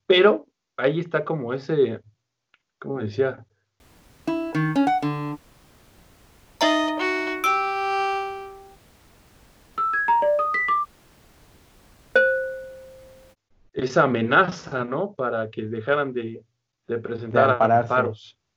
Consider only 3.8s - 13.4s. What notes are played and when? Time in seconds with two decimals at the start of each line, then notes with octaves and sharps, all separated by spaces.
4.27 E4
4.55 D#3
4.76 C#4
4.87 F#5
5.02 D3
6.61 D#4 D#5 E5 A#5
7.00 F#4
7.44 G4 E6 D7
9.78 E6
9.93 G#6
10.08 A#5
10.22 D5
10.39 D#6
10.54 B6
10.68 D6
12.16 C5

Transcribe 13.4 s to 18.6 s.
Esa amenaza, ¿no? Para que dejaran de, presentar amparos.